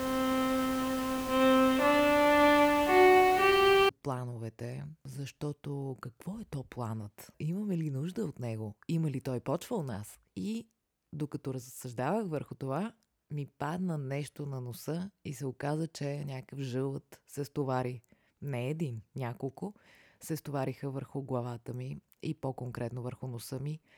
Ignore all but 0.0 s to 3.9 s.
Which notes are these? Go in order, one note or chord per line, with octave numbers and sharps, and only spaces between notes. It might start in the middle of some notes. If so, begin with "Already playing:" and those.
Already playing: C4
C4
D4
F#4
G4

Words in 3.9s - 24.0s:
плановете, защото какво е то планът? Имаме ли нужда от него? Има ли той почва у нас? И докато разсъждавах върху това, ми падна нещо на носа и се оказа, че някакъв жълът се стовари. Не един, няколко се стовариха върху главата ми и по-конкретно върху носа ми